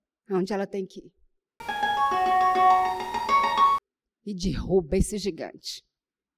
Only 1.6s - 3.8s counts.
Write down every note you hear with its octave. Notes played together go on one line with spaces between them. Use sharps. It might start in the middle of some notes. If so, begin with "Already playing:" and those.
Already playing: A#4
G#5
G#5
C#5
F#4
F#4
C#5
F#4
A#5
A#5
A#5
A#5
C#5
A#5
C#6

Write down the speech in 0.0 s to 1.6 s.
onde ela tem que ir